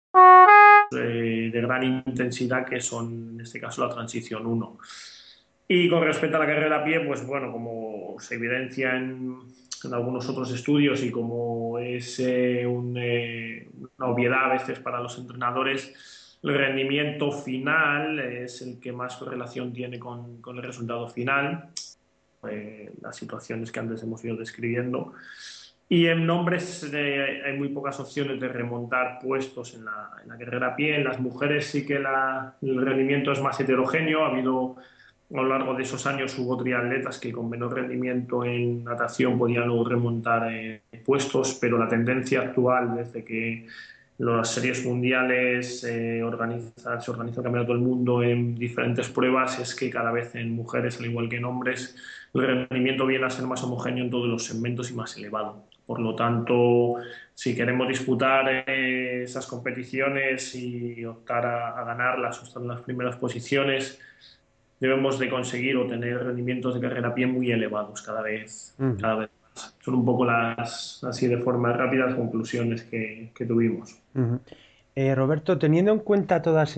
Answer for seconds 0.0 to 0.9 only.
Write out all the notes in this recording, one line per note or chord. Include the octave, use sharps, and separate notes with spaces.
F#4
G#4